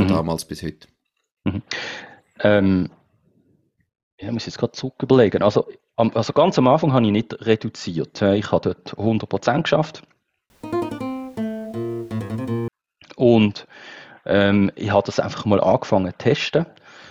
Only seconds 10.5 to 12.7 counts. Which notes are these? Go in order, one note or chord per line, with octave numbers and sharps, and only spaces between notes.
D#4
F4
D#4
D4
C4
A3
A#2
A2
G2
A2
C3
A#2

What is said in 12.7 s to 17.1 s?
und ähm, ich habe das einfach mal angefangen zu testen.